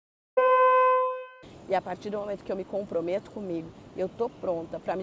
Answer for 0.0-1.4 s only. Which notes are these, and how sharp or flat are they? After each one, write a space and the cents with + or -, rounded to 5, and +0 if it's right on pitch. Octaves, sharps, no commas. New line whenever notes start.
C5 -40